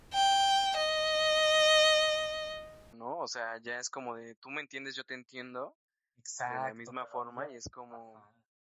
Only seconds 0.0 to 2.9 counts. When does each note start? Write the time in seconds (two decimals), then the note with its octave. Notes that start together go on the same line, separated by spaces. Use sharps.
0.14 G5
0.77 D#5